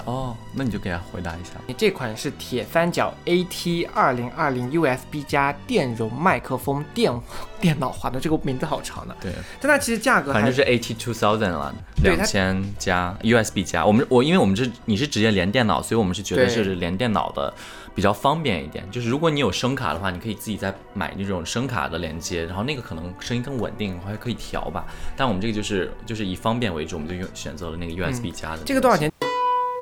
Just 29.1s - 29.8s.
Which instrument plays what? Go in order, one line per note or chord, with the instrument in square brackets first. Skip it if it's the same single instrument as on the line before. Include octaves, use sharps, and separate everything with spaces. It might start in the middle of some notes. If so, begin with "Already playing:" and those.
[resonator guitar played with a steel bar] B4